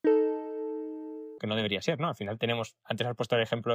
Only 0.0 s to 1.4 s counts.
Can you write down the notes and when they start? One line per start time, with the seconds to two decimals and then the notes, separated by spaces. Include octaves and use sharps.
0.04 D#4 A4